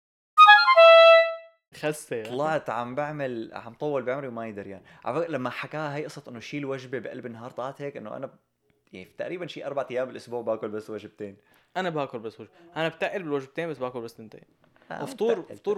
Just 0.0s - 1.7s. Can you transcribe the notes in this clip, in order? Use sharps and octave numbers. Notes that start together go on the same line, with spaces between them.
D#6
G#5
F6
C6
E5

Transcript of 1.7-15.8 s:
خسة يعني. طلعت عم بعمل عم طول بعمري وما دريان على فكرة لما حكاها هي قصة إنه شيل وجبة بقلب النهار طلعت هيك إنه أنا يعني تقريبا شي أربع أيام بالأسبوع باكل بس وجبتين. أنا باكل بس وجبة. أنا بتقل بالوجبتين بس باكل بس تنتين. فطور بتقل. فطور